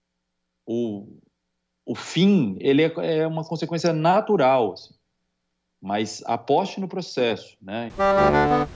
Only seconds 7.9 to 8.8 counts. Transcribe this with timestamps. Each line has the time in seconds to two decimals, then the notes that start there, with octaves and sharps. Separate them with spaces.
7.99 G3 G4
8.15 D2 G4
8.32 D3 D4
8.50 B3